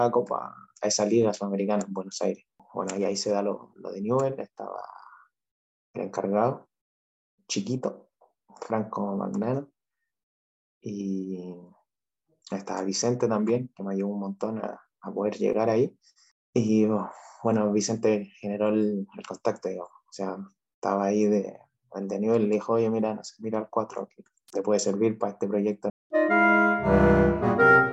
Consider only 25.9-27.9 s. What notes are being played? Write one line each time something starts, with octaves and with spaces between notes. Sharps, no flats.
D#4 F4 D5 D#5
G#3 E4 G#4 F5
C#2 G2 C3 E3 G3
A#2 G3 A#3 B3 F#4 G#4
C3 F#3 C4 A#4